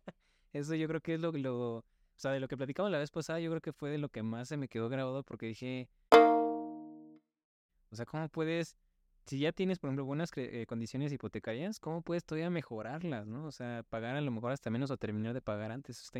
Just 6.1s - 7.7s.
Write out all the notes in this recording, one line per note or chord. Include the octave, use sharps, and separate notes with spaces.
D#3 A#3